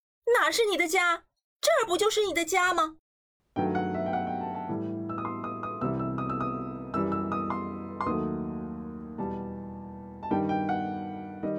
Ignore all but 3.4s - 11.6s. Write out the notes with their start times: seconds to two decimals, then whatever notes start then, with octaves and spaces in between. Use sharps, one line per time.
3.56 G2 D#3 F#3 A3 G5
3.75 F#5
3.94 E5
4.06 G5
4.13 F#5
4.27 G5
4.41 A5
4.54 A5
4.69 A2 E3 G3
5.09 E6
5.18 D#6
5.25 C6
5.44 D#6
5.63 D#6
5.81 C2 C3 E3 G3 E6
5.99 E6
6.18 D#6
6.29 E6
6.41 D#6
6.94 F#2 E3 G3 E6
7.12 E6
7.32 D#6
7.50 C6
8.01 C6
8.06 D#2 D#3 F#3 A3 D#6
9.18 E2 B2 G3 A5
10.23 A5
10.31 G2 D#3 G3 G5
10.49 G5
10.69 F#5
11.43 D#3 G3 D#5